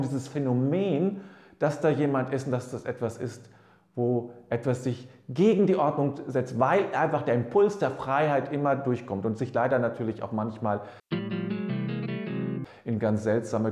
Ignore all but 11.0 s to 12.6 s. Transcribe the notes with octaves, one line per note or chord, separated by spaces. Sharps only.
A2 F3 G3
F3 G3
F#3 G#3
C3 E3 G3 A3
G#3 A#3
A#3
G3 A3
C3 E3 F#3 G#3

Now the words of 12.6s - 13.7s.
in ganz seltsame